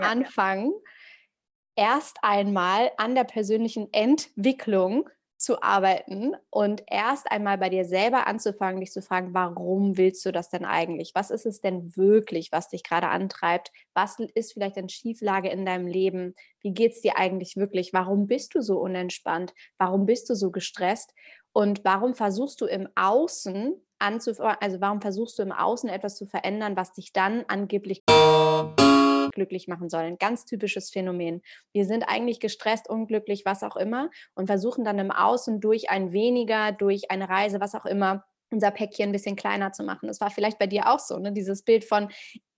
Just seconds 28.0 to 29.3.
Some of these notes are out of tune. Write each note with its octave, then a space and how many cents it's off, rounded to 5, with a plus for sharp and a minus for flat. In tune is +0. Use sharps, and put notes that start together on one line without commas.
D#3 +0 D#4 +45 D6 +0
C#4 +10 F4 -40 G#4 +0